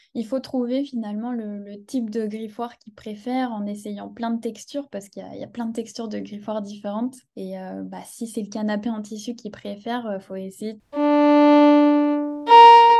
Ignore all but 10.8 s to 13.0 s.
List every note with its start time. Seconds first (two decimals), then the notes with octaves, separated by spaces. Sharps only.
10.97 D4
12.48 A#4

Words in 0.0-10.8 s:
il faut trouver finalement le, type de griffoir qu'ils préfèrent en essayant plein de textures parce qu'il y, a plein de textures de griffoirs différentes. Et euh, bah, si c'est le canapé en tissu qu'ils préfèrent, il faut essayer de